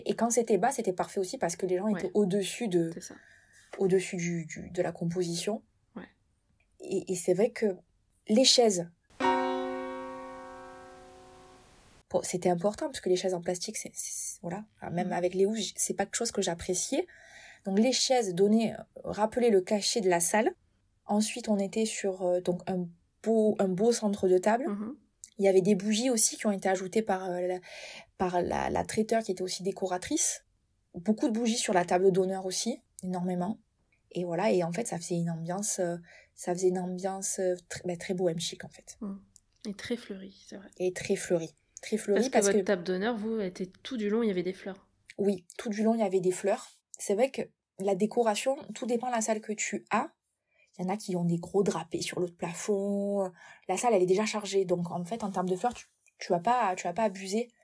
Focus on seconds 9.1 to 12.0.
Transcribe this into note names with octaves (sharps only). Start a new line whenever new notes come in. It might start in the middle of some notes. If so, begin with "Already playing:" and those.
C4 F#4 A#5